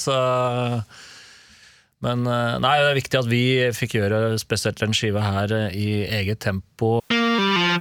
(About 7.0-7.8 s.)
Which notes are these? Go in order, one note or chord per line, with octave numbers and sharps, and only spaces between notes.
A#3
G3
F3